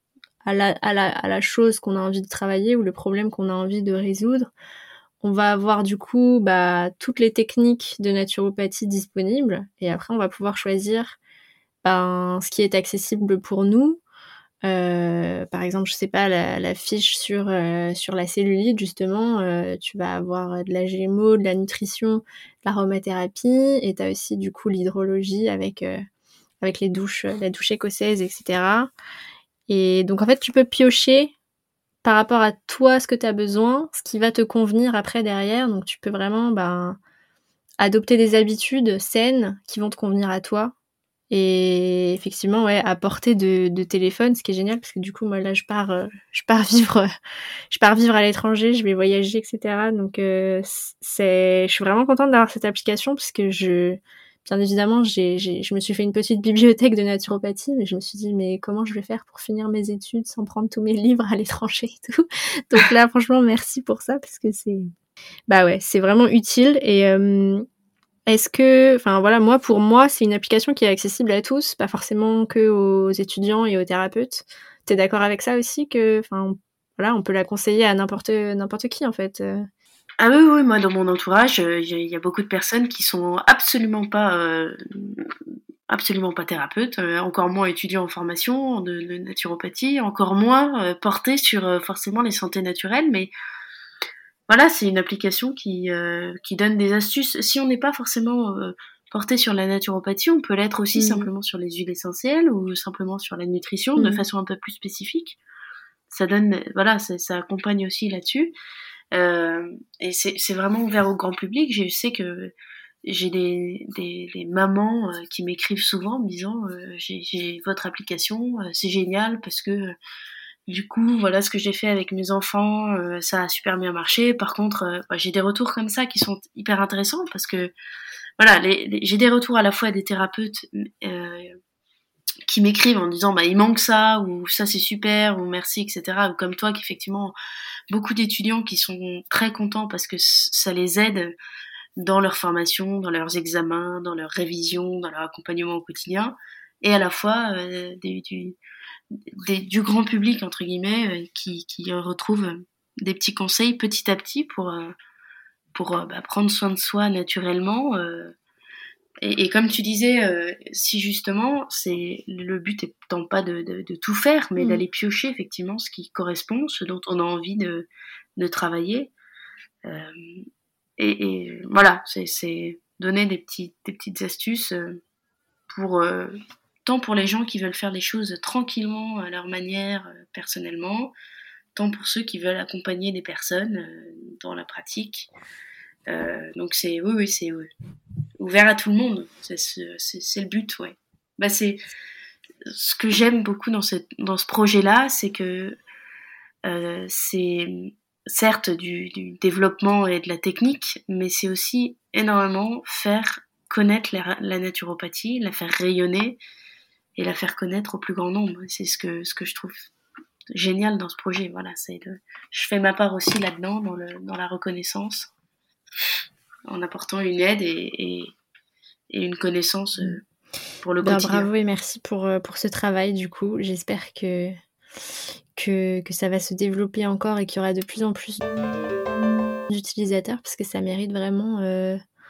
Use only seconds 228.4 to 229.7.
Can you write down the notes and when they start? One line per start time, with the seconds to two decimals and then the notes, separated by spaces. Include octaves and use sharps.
228.41 A3 D5
228.57 D3
228.63 C5
228.73 D#3
228.84 D5
228.89 G3
229.06 A3 C5
229.23 D5
229.39 C5